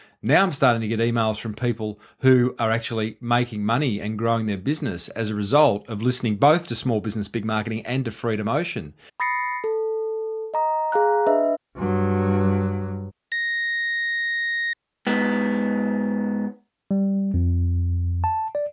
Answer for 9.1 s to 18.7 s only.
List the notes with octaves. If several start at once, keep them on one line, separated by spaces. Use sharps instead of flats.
B5 D#6 A6 A#6 C7 C#7
A4
D#5 A#5 D#6
G#4 F5 A#5 F#6
D4 B4 D#5 E5
G2 F#3
A#6
G#2 B3
G3
F2
A5
D5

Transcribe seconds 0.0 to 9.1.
now I'm starting to get emails from people who are actually making money and growing their business as a result of listening both to Small Business Big Marketing and to Freedom Ocean.